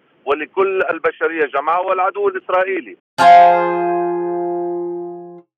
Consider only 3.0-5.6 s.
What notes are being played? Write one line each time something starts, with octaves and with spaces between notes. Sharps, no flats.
F3 F4 G#4 C5